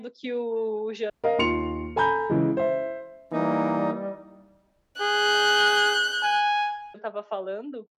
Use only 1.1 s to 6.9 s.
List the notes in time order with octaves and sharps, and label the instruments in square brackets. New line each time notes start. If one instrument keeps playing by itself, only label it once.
[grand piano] A#4 D#5 F5
D#2 F4 C6 C#7 F7
A4 G#5 A#5 B5 G6
C#3 E3 G#3
C5 E5
[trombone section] E3 A#3 [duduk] G3 [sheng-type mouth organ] D#4
[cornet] G#4 [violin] F#6 G6
[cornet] G#5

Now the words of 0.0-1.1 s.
do que o Jean